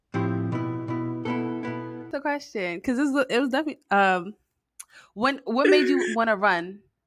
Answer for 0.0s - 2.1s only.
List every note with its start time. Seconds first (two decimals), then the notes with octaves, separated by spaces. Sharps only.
0.14 A2 F3 C4 E4 G4
0.52 B2 B3 E4
0.88 B2 B3 E4
1.25 B2 B3 E4 A4
1.63 B2 B3 E4